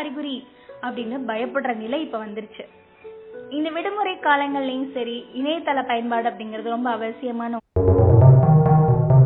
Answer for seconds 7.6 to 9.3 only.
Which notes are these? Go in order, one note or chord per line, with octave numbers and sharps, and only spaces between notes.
F#2
F#2
A2
B2
C3
D#3
D#3
B2
C3